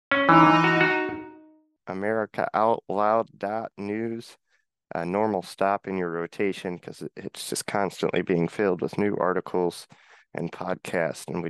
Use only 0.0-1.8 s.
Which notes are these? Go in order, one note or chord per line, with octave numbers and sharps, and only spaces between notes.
C#4
E3 D#4
E3
F#4
F#4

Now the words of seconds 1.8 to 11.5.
AmericaOutloud.news a normal stop in your rotation because it's just constantly being filled with new articles and podcasts. And we